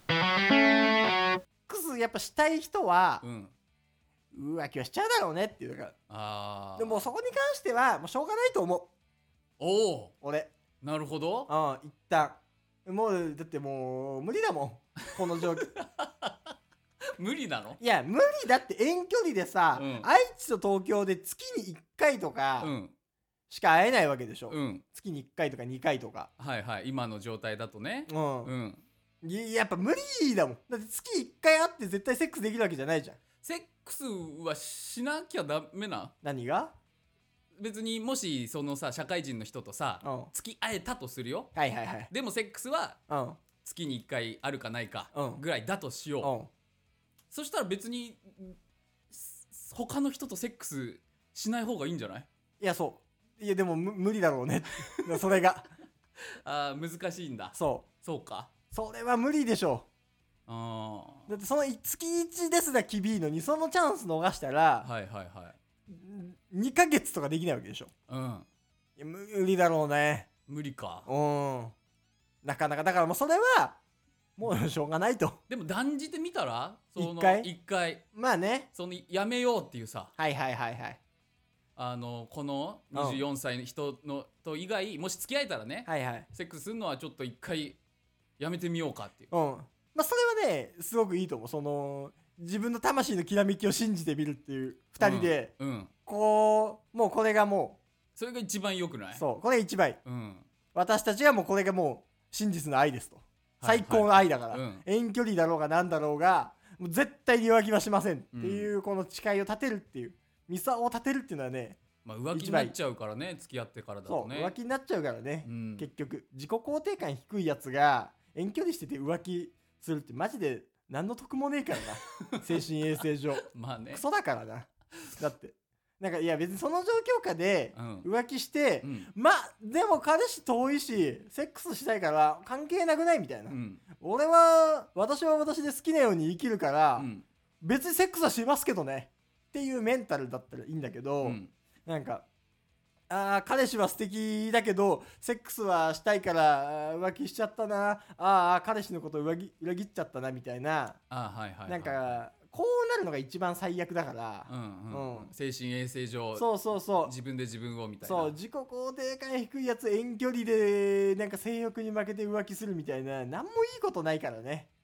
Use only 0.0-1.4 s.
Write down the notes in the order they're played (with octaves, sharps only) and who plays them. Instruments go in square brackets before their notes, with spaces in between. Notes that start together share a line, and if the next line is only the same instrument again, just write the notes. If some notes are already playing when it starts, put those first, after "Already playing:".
[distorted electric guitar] E3
F#3
G3
[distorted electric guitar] A3 [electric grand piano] C#4
[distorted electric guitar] F#3